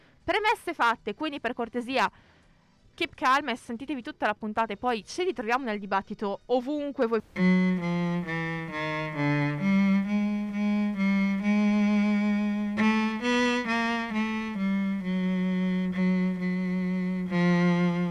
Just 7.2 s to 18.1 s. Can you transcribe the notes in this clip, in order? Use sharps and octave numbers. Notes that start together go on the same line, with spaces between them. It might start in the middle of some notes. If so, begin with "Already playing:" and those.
F#3
F3
E3
D#3
D3
G3
G#3
G#3
G3
G#3
A3
B3
A#3
A3
G3
F#3
F#3
F#3
F3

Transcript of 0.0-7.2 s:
Premesse fatte, quindi per cortesia keep calm e sentitevi tutta la puntata e poi ci ritroviamo nel dibattito ovunque voi